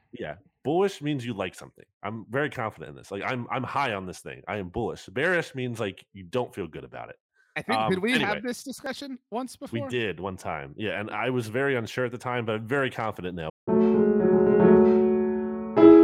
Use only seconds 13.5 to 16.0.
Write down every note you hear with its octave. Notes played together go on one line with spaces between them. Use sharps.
F#3 A3
G#3
F#3
G#3
G#3
F#3 A3
E4 G#4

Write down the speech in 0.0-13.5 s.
Yeah. Bullish means you like something. I'm very confident in this. Like I'm I'm high on this thing. I am bullish. Bearish means like you don't feel good about it. I think um, did we anyway, have this discussion once before? We did one time. Yeah, and I was very unsure at the time, but I'm very confident now.